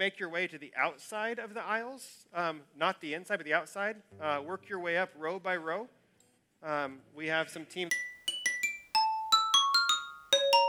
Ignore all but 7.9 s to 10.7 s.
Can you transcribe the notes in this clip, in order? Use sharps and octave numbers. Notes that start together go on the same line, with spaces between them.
B6
F#7
B6
D7
A5
E6
C#6
F6
D#6
C#5
A#5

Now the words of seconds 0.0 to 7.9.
make your way to the outside of the aisles, um, not the inside, but the outside, uh, work your way up row by row. Um, we have some team